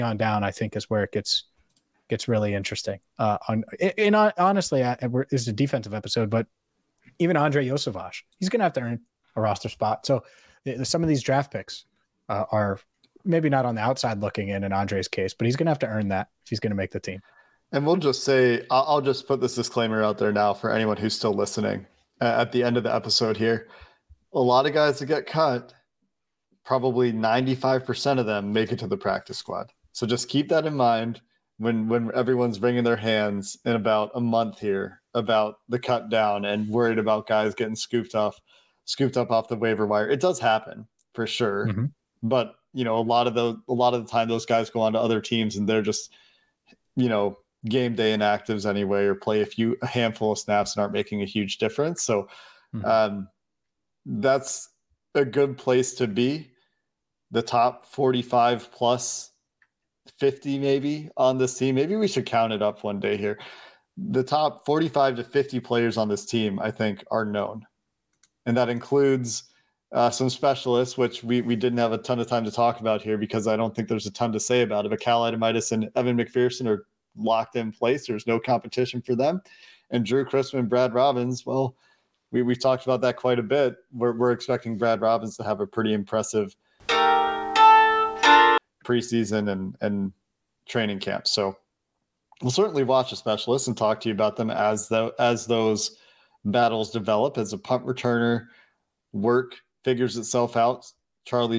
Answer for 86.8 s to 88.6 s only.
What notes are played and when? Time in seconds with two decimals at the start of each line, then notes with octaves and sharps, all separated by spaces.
86.89 A3 D#4 G4 A#4
87.56 A4
88.23 D4 F4 A4 A#4